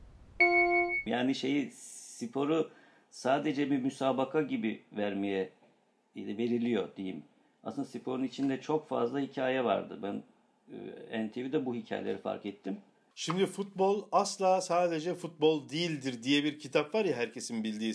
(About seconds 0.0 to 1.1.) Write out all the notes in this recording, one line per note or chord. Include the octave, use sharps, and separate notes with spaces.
F4 C#7